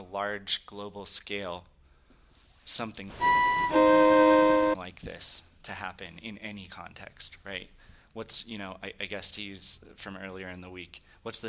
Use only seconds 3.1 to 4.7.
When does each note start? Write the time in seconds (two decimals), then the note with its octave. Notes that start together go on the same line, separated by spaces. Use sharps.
3.22 B5
3.71 D#4 C5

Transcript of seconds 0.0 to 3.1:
large global scale something